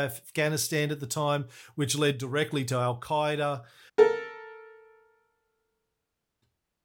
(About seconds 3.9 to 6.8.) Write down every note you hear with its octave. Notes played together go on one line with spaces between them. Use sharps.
A4 A#4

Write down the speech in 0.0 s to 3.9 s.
Afghanistan at the time, which led directly to Al Qaeda.